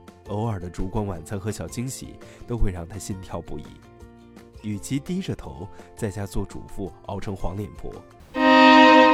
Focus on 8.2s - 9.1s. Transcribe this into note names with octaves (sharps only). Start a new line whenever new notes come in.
C4 D#4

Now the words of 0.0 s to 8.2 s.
偶尔的烛光晚餐和小惊喜都会让他心跳不已。与其低着头在家做主妇熬成黄脸婆，